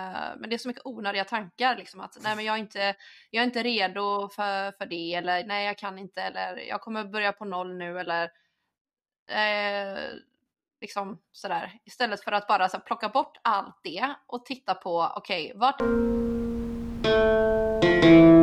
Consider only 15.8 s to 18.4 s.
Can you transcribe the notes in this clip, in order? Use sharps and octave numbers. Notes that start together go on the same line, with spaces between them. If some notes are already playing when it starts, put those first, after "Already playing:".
Already playing: A#3 C4
A3
F3
E3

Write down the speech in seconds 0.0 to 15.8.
men det är så mycket onödiga tankar liksom att nej men jag är inte, jag är inte redo för, för det eller nej jag kan inte eller jag kommer börja på noll nu eller eh, liksom sådär. Istället för att bara så, plocka bort allt det och titta på okej, okay, vart